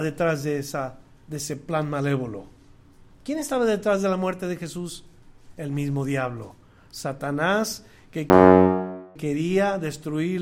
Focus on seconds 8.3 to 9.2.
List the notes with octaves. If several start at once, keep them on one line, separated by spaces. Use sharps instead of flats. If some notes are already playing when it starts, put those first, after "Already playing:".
Already playing: F#2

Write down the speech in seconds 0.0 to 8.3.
detrás de, esa, de ese plan malévolo. ¿Quién estaba detrás de la muerte de Jesús? El mismo diablo, Satanás que